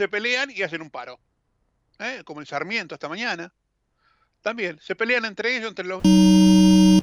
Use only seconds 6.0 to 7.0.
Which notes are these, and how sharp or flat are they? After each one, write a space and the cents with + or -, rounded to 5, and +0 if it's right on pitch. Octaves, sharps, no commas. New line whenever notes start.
F#3 +35 D#4 -5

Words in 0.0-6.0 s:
se pelean y hacen un paro. ¿eh? Como el Sarmiento esta mañana. También se pelean entre ellos, entre los